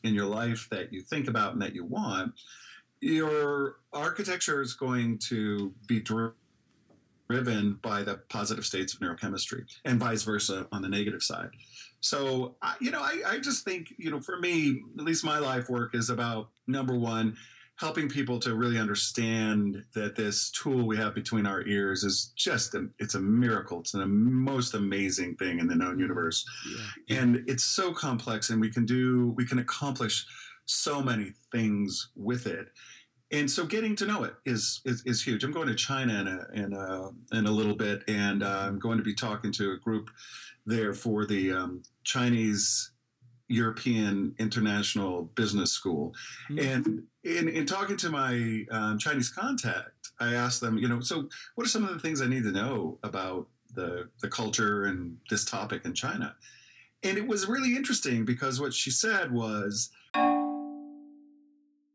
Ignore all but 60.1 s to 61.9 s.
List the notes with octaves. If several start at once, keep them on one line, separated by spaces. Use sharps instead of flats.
A#3 D4 D5 F#5 G5 C#6